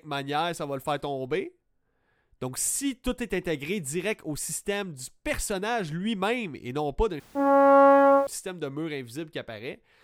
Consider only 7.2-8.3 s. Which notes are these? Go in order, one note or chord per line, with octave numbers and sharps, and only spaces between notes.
C#4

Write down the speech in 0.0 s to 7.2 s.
manière, ça va le faire tomber? Donc, si tout est intégré direct au système du personnage lui-même et non pas d'un